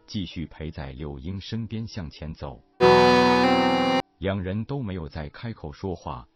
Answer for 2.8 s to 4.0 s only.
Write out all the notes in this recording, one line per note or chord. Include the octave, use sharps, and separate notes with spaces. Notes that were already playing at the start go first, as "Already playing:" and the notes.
Already playing: E2 B2 F#3 B3
C4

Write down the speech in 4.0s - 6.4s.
两人都没有再开口说话。